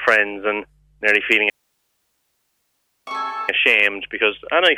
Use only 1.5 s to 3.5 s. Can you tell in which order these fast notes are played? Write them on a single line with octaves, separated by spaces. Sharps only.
C#6 A4 G#5